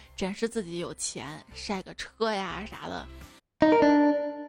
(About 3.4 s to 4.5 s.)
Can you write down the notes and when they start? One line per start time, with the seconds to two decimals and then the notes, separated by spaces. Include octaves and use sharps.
3.62 D#4
3.72 A#4
3.82 D4